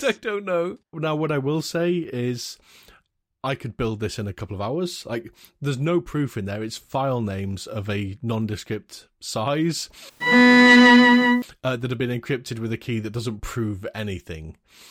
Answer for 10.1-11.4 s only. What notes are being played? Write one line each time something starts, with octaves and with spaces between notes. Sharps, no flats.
B3 B5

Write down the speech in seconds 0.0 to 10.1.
I don't know. Now, what I will say is, I could build this in a couple of hours. Like, there's no proof in there. It's file names of a nondescript size